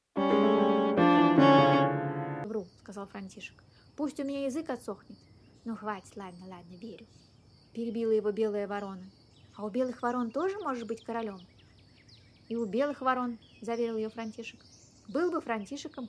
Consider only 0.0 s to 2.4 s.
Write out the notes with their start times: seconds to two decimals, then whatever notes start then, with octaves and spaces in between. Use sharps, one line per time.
0.17 G3 C#4
0.30 G#3
0.43 A3
0.58 G3
0.97 F3 D4
1.17 E3
1.38 D3 C#4
1.58 C#3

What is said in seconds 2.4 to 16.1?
вру»,— сказал Франтишек. «Пусть у меня язык отсохнет». «Ну, хватит, ладно, ладно, верю». Перебила его белая ворона. «А у белых ворон тоже можешь быть королем?» «И у белых ворон»,— заверил ее Франтишек. «Был бы Франтишеком